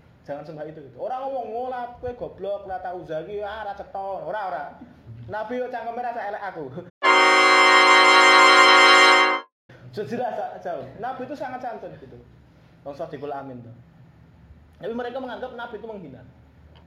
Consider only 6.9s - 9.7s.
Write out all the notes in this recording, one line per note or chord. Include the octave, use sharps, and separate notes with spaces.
C4 D#4 F#4 A#4 C#5 C6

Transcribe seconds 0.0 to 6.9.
Jangan sembah itu gitu. Orang ngomong ngolah kowe goblok, la tau zagi, ah ra ceton. Ora ora. Nabi yo cangkeme rasa elek aku.